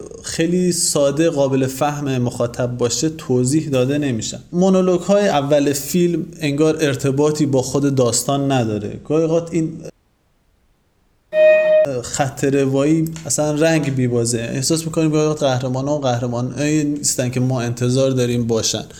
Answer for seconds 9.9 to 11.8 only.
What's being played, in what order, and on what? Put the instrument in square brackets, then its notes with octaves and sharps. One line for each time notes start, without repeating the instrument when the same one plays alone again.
[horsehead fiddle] D#5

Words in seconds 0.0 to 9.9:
خیلی ساده قابل فهم مخاطب باشه توضیح داده نمیشن مونولوگ های اول فیلم انگار ارتباطی با خود داستان نداره. گاهی اوقات این